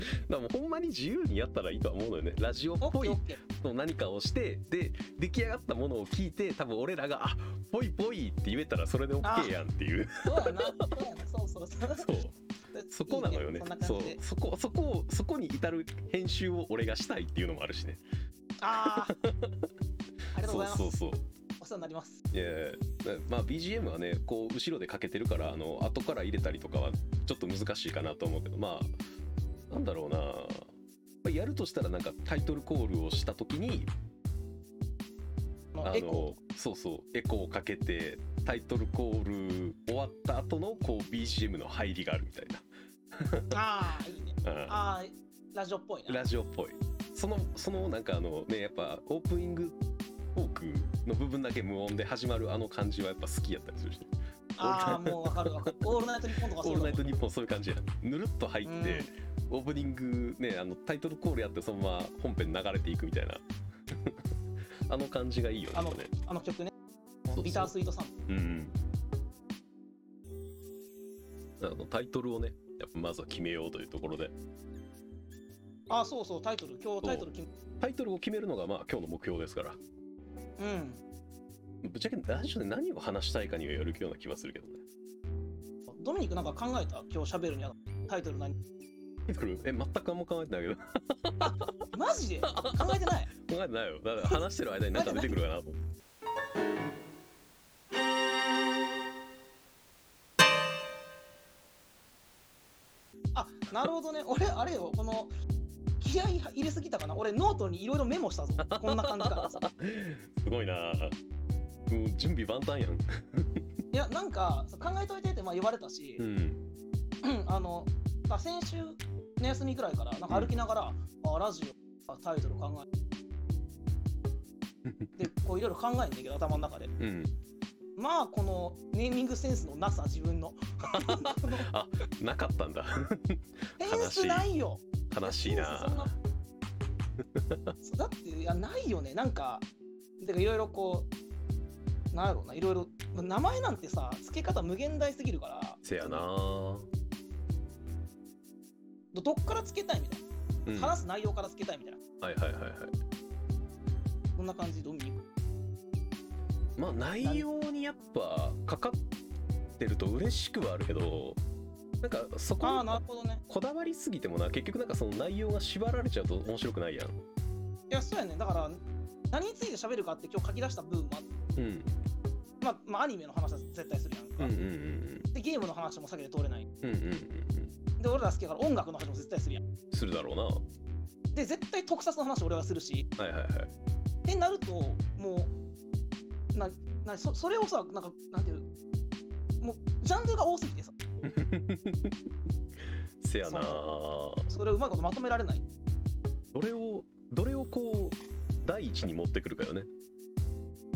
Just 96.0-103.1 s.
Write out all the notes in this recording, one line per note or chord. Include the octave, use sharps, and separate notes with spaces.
A4 A#5
C#5 A6
G#3 D#4 E4 F#4 A4
A1 D3
C4 G4 A#5
C5 D5 D#5 A5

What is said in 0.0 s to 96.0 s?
らもうほんまに自由にやったらいいとは思うのよね。ラジオっぽいの何かをしてで出来上がったものを聞いて多分俺らが「あ ぽいぽい」って言えたらそれで OK やんっていう。そうやな。そうやな。そうそうそう。そうそこなのよね。そう。そこそこをそこに至る編集を俺がしたいっていうのもあるしね。ああありがとうございます。そうそうそう。お世話になります。いや まあ BGM はねこう後ろでかけてるからあの後から入れたりとかは ちょっと難しいかなと思うけどまあなんだろうな。まあやるとしたらなんかタイトルコールをした時に ああのそうそうエコーをかけてタイトルコール終わった後のこう BGM の入りがあるみたいー ああいいね。な、ああラジオっぽいな。うんラジオっぽい。そのそのなんかあのねやっぱオープニングトークの部分だけ無音で始まるあの感じはやっぱ好きやったりするし。ああもうわかるわかる。オールナイトニッポンとかオーそうだもんルナイトニッポンそういう感じや。ぬるっと入って、オープニングねあのタイトルコールやってそのまま本編流れていくみたいな。あの感じがいいよねあのね。あの曲ね。ビタースイートさんうん。あのタイトルをねやっぱまずは決めようというところで。ああそうそうタイトル今日タイトル決めタイトルを決めるのがまあ今日の目標ですから。うん。ぶっちゃけラジオで何を話したいかにはよるような気はするけどね。ドミニクなんか考えた？今日喋るにあたってタイトル何？タイトル？え全くあんま考えてないけど。マジで？考えてない？考えてないよ。だから話してる間に何か出てくるかなと思って。